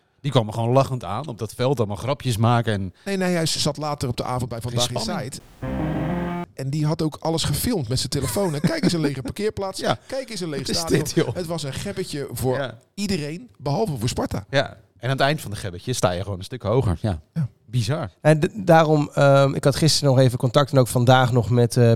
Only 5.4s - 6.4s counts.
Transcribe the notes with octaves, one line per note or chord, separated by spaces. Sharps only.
C2 C3
D#3
C2 C3 D#3
F3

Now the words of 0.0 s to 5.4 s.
Die kwam er gewoon lachend aan op dat veld, allemaal grapjes maken. En Nee, nee, hij zat later op de avond bij Vandaag in.